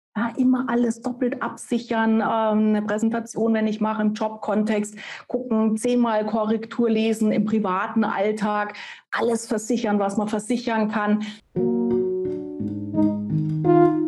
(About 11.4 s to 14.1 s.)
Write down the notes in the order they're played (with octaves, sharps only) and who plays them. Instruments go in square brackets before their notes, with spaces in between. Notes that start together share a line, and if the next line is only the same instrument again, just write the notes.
[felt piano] F#3 [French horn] A#3
[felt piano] F#4
D4
G#2
[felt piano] G#3 [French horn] D#4
[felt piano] D#3
[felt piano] D#4 [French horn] F4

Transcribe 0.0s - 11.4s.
Ja, immer alles doppelt absichern, ähm, eine Präsentation, wenn ich mache im Jobkontext, gucken, zehnmal Korrektur lesen im privaten Alltag, alles versichern, was man versichern kann.